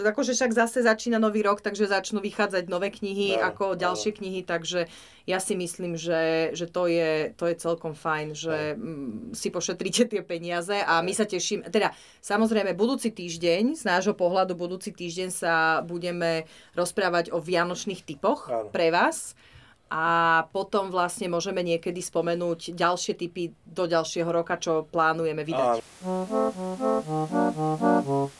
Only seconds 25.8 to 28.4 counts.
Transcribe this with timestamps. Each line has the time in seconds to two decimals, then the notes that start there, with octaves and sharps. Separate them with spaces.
26.03 F#3
26.28 A3 C4
26.54 F#3
26.78 A3 C4
27.04 D#3
27.29 F#3 A#3 D4
27.54 D#3
27.79 F#3 A#3 D4
28.04 C#3